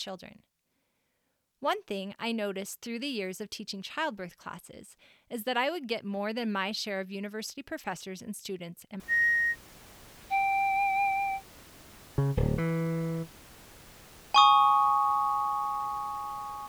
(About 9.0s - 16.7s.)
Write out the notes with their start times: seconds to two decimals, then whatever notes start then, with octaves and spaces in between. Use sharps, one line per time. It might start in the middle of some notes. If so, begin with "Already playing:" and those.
9.09 A#6
10.30 G5
12.18 C#3
12.37 D1
12.58 E3
14.34 G#5 C#6 D#6